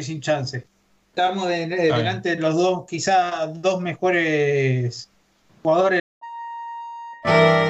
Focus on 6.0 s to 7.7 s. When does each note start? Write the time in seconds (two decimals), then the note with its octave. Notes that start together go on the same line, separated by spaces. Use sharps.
6.22 A#5
7.24 G2 E3 A#4 D5 E5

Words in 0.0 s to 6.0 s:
y sin chance. Estamos de, de, delante de los dos, quizá dos mejores jugadores